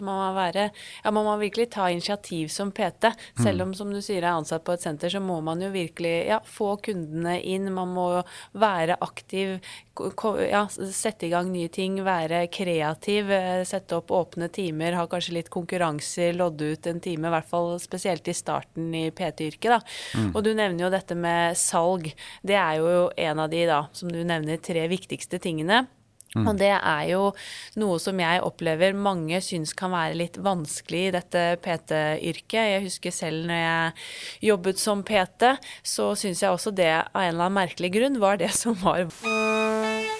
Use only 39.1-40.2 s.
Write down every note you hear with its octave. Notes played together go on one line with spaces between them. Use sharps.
A3 D#6
A4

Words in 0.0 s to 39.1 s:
Mm. Man, må være, ja, man må virkelig ta initiativ som PT. Selv om, som du sier, er ansatt på et senter, så må man jo virkelig ja, få kundene inn. Man må være aktiv, ja, sette i gang nye ting, være kreativ. Eh, sette opp åpne timer, ha kanskje litt konkurranser, lodde ut en time. I hvert fall spesielt i starten i PT-yrket. Mm. Og du nevner jo dette med salg. Det er jo en av de, da, som du nevner, tre viktigste tingene. Mm. Og det er jo noe som jeg opplever mange syns kan være litt vanskelig i dette PT-yrket. Jeg husker selv når jeg jobbet som PT, så syns jeg også det av en eller annen merkelig grunn var det som var